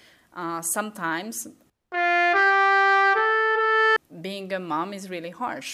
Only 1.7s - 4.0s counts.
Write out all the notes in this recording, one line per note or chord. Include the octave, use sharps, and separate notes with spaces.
F4
G4
A4
A4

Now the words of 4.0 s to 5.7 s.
being a mom is really harsh.